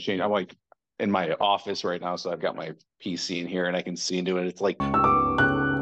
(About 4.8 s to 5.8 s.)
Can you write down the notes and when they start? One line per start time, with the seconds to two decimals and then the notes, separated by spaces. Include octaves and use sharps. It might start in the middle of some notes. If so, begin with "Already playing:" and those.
Already playing: C#2 C#6
4.94 E6
5.04 B3 D6
5.38 C#3 F#6